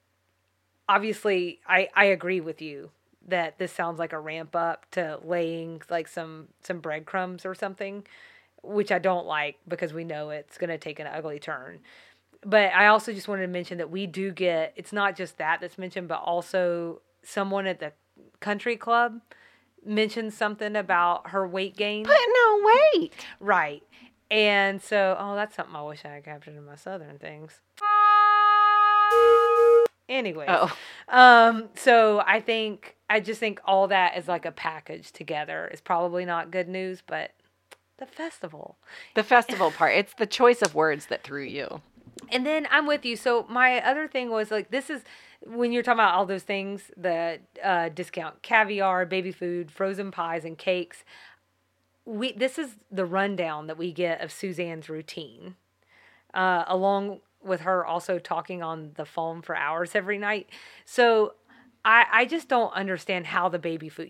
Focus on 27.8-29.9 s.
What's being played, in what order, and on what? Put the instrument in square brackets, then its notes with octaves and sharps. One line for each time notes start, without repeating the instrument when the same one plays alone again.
[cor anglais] G#4
[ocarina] A#4
A#4